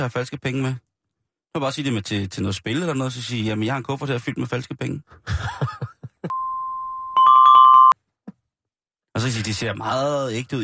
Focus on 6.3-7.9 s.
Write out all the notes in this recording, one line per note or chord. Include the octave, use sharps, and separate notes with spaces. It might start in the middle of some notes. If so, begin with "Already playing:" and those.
Already playing: C6
C6
D6
C6
D6
C6
D6
C6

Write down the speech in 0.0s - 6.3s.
at have falske penge med. Du kan bare sige det med til, til noget spil eller noget, så sige, jamen jeg har en kuffert her fyldt med falske penge.